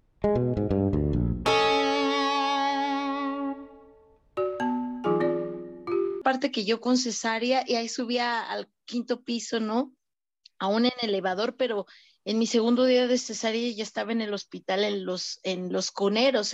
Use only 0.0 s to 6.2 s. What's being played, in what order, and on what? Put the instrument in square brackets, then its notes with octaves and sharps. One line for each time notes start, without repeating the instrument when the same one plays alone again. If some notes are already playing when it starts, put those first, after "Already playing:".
[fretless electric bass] G#3
B2
G#2
G2
D2
A#1
[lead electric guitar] C#4 [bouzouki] A4 D#5
[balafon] F#4 D5
B3 A5
E3 F#3 D#4 F4 G#4 G#5
C4 F4 D5
F4 G4